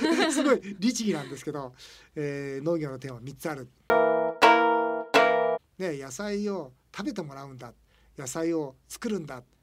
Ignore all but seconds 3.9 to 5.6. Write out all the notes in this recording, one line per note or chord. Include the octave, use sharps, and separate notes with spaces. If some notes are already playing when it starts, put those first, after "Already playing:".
Already playing: E3 A#3 E4 A#4
E3 A#3 E4 A#4
E3 A#3 E4 A#4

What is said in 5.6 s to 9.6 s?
ね、野菜を食べてもらうんだ。野菜を作るんだ。